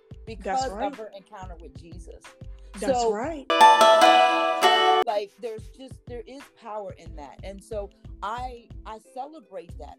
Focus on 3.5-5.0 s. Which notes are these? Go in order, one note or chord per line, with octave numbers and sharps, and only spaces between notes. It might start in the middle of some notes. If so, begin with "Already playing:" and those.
Already playing: E4 B4 D5
A5
E5
E4 B4 D5 F#5
F#4 A4 D5